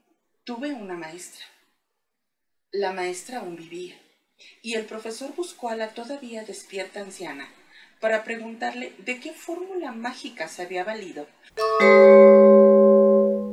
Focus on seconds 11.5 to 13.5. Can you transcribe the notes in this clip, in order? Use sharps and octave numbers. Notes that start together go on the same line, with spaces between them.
A4 E5 C#6 D#6
G#3 G4 B4 C#5 C6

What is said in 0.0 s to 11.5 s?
tuve una maestra. La maestra aún vivía y el profesor buscó a la todavía despierta anciana para preguntarle de qué fórmula mágica se había valido